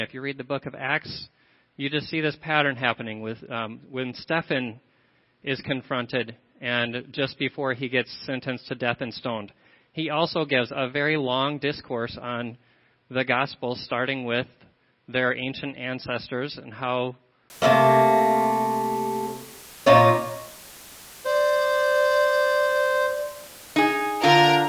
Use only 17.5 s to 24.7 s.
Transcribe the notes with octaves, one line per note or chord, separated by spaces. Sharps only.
C3 G3 A3 A#3
A#2 D#4 F4 C#5
C5 D5
D#4 G#4
D3 F4 A#4